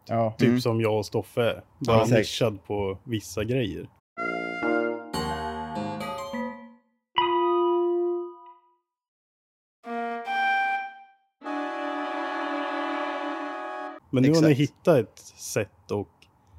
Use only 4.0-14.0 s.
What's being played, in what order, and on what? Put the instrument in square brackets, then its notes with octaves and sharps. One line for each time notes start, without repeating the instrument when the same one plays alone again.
[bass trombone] A#1 [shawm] F5
[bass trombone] A#2 [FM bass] D#4
[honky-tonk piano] D#2 [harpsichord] A#4 F#5 C6
[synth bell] F5
[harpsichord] G#2
[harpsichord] G#4 [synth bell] C#5 A5
[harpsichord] C6
[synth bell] A#3 B6
[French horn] F4 [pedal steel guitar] B5 D#6
[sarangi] A#3
G5
[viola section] D4 E4 D5 [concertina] F#4 D#5 G#5